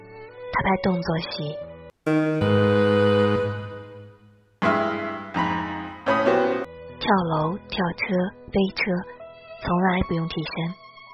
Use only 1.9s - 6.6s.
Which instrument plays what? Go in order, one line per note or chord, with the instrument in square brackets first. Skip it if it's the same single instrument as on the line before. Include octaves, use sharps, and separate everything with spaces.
[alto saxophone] D#3
[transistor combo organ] G#2 [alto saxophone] B4
[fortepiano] G2 G#3 E4 E5 F6
F2 G#2 A#5 B5
A2 C#4 B5 D#6
B3 C#4 F#4 G4 C5